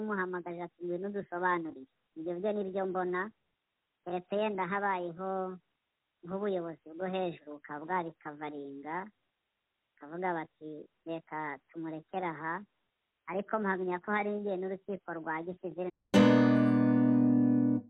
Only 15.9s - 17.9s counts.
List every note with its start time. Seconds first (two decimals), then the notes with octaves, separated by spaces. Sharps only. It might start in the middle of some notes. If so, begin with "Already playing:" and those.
16.14 B2 G#3 A#3 B3 D4